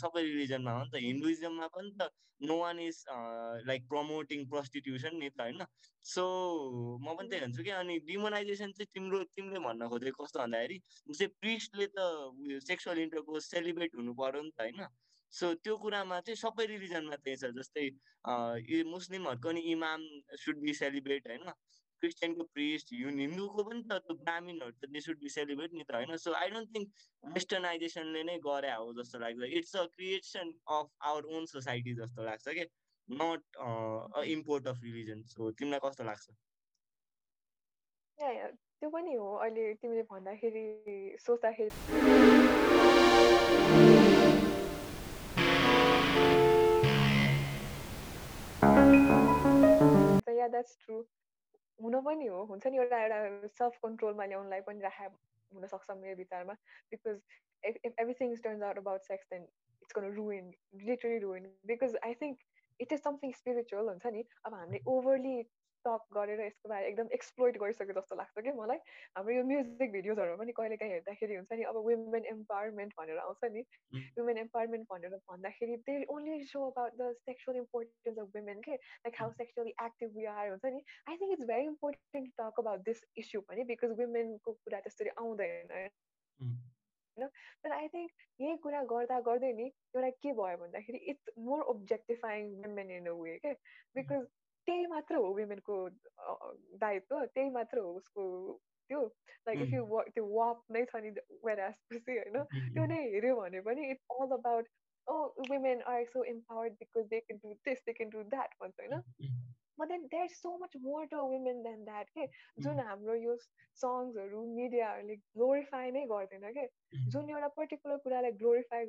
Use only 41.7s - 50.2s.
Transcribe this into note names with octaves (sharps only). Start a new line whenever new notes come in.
B3 C4 D4 D#4 G#4 A4
F4 A#4 C#5 D5 G5
D#3 G3 A3 D4 F4
C#3 E3 F3
A#2 D3 B3
F4 A4
C#2
C#2
C#4
D#7
D2
B5
C#4
D#5
D3
G3